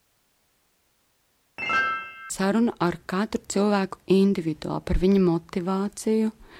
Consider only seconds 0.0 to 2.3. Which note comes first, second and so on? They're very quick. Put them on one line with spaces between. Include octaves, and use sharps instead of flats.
E7 C7 F7 E6 G6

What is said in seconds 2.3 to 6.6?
saruna ar katru cilvēku individuāli par viņa motivāciju,